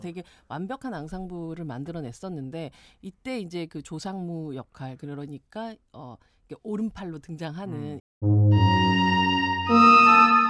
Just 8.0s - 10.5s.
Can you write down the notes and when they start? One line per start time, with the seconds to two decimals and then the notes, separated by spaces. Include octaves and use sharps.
8.22 G#2
8.55 F#2 A#5
9.69 A#3 D#6 E6
10.06 A5